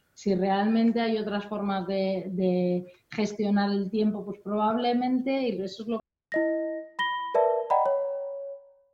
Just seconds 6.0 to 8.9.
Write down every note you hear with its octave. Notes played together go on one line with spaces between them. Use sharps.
E4 D#5 A#6
B5 A#6 G7
A#4 B4 D5 E5 A5
D5 D#5 F#5 G5 A#5 B5
C#5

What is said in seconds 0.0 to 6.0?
si realmente hay otras formas de, gestionar el tiempo, pues probablemente, y eso es lo